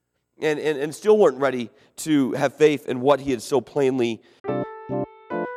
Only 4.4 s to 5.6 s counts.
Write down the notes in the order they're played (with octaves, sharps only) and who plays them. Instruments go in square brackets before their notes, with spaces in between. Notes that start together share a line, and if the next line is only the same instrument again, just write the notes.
[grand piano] G4
[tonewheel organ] C3 G3 D4 F4 [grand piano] A4
[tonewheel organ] C3 G3 D4 F4
[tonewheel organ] F3 A3 D4 F4 [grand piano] B4